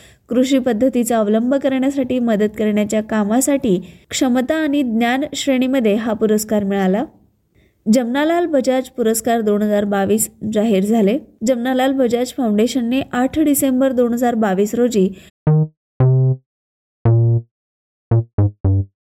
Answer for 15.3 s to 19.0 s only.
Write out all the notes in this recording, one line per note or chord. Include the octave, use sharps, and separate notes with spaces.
D#3
C3
A#2
A#2
G#2
G2